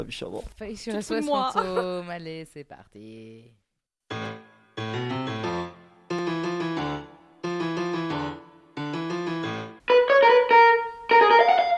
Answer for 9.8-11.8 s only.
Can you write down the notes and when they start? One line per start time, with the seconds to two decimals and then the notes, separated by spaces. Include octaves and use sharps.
9.90 B4
10.10 C#5
10.23 A#4
10.30 B4
10.51 A#4
11.11 A#4
11.21 G#4
11.31 A#4
11.41 F5
11.49 F#5
11.59 F5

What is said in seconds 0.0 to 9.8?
Bichard. Faye sur SOS. Fantôme. Allez, c'est parti.